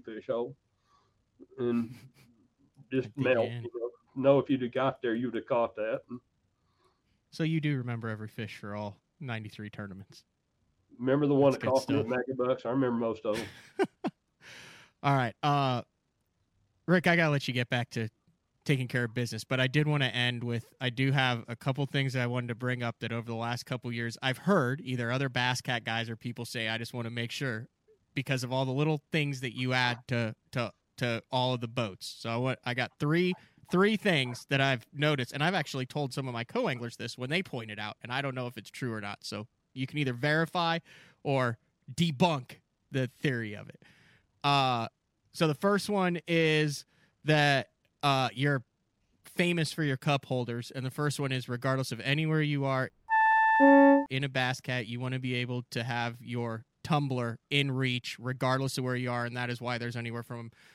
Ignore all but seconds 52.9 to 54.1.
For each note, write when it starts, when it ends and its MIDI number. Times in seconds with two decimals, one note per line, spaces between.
53.11 54.03 81
53.60 53.98 61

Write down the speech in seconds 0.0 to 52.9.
fish hole, and just melt. You know, know if you'd have got there, you'd have caught that. So you do remember every fish for all 93 tournaments. Remember the one That's that cost me a good stuff. megabucks? I remember most of them. All right. Uh Rick, I gotta let you get back to taking care of business, but I did want to end with I do have a couple things that I wanted to bring up that over the last couple years I've heard either other Bass Cat guys or people say I just want to make sure because of all the little things that you add to to to all of the boats. So I want I got three three things that I've noticed and I've actually told some of my co-anglers this when they pointed out and I don't know if it's true or not. So you can either verify or debunk the theory of it. Uh so the first one is that uh, you're famous for your cup holders, and the first one is regardless of anywhere you are